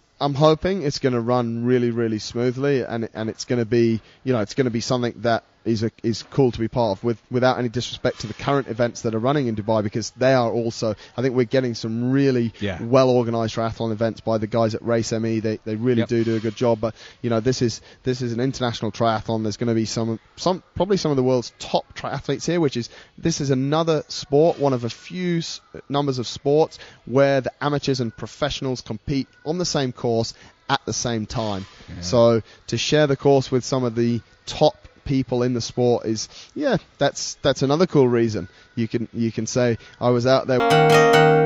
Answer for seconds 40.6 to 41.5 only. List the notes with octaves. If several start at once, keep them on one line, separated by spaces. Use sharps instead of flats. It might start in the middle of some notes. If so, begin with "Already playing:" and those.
Already playing: A#3 C#4
D#3 F#5
A#3 C#4 D#5
D#3 F#5